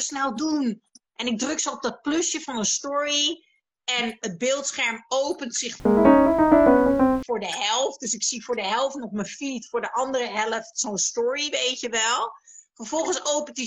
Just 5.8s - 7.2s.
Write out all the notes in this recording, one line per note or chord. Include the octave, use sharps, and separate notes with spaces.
G#3 A#3
E4
C#4 D#4
E4
D#4
D4 E4
B3 C#4
C#4
C4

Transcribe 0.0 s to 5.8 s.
snel doen. En ik druk zo op dat plusje van een story. En het beeldscherm opent zich